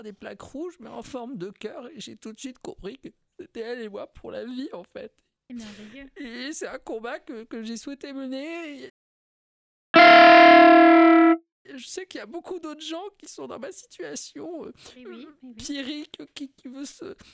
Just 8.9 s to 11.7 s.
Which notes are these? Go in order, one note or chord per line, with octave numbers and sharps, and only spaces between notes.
E4 F5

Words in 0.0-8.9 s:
des plaques rouges, mais en forme de cœur, et j'ai tout de suite compris que c'était elle et moi pour la vie, en fait. Et c'est un combat que, que j'ai souhaité mener.